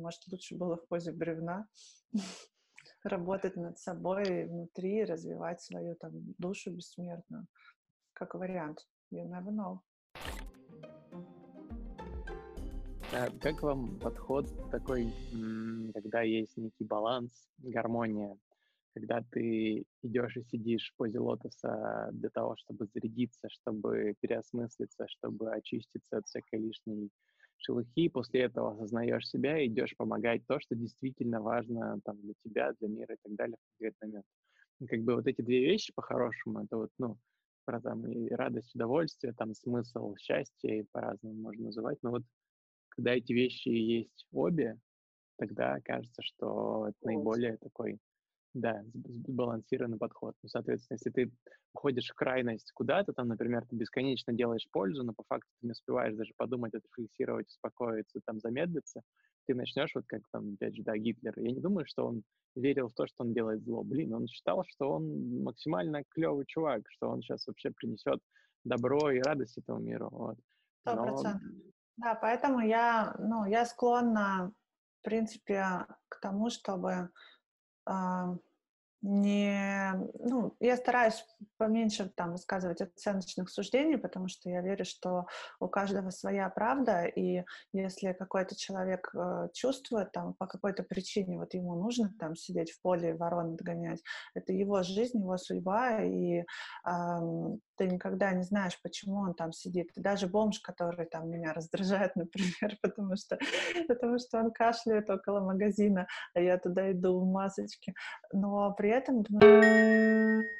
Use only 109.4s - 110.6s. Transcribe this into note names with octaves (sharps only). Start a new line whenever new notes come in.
A3 G#4
A#6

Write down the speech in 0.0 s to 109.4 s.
Может, лучше было в позе бревна работать над собой внутри, развивать свою там душу бессмертную как вариант. You never know. А как вам подход такой, когда есть некий баланс, гармония, когда ты идешь и сидишь в позе лотоса для того, чтобы зарядиться, чтобы переосмыслиться, чтобы очиститься от всякой лишней шелухи, после этого осознаешь себя и идешь помогать то, что действительно важно там, для тебя, для мира и так далее в конкретный момент. И как бы вот эти две вещи по-хорошему, это вот, ну, про там и радость, удовольствие, там смысл, счастье, по-разному можно называть. Но вот когда эти вещи есть обе, тогда кажется, что это наиболее такой, да, сбалансированный подход. Ну, соответственно, если ты уходишь в крайность куда-то, там, например, ты бесконечно делаешь пользу, но по факту ты не успеваешь даже подумать, отрефлексировать, успокоиться, там, замедлиться, ты начнешь, вот как там, опять же, да, Гитлер. Я не думаю, что он верил в то, что он делает зло. Блин, он считал, что он максимально клевый чувак, что он сейчас вообще принесет добро и радость этому миру. Вот. Сто процентов. Но... Да, поэтому я, ну, я склонна, в принципе, к тому, чтобы э, не, ну, я стараюсь поменьше там высказывать оценочных суждений, потому что я верю, что у каждого своя правда, и если какой-то человек э, чувствует там по какой-то причине, вот ему нужно там сидеть в поле ворон отгонять, это его жизнь, его судьба, и э, ты никогда не знаешь, почему он там сидит. И даже бомж, который там меня раздражает, например, потому что, потому что он кашляет около магазина, а я туда иду в масочке. Но при этом